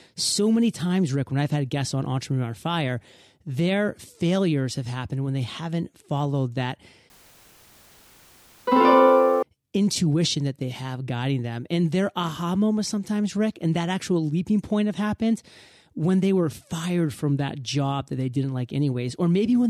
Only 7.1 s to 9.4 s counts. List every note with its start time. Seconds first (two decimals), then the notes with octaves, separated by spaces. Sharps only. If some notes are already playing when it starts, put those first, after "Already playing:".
8.67 B4
8.72 C4
8.76 A4
8.80 F4
8.85 D5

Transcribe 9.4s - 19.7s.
intuition that they have guiding them. And their aha moment sometimes, Rick, and that actual leaping point have happened when they were fired from that job that they didn't like anyways, or maybe when